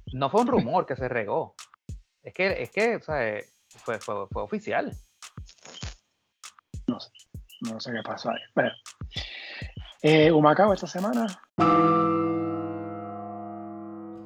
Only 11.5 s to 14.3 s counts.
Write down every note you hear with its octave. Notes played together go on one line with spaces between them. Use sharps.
G#2 E3 F5 D6 E6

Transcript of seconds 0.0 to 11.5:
No fue un rumor que se regó. Es que, es que, o sea, fue, fue, fue oficial. No sé, qué pasó ahí. Pero, eh, Humacao esta semana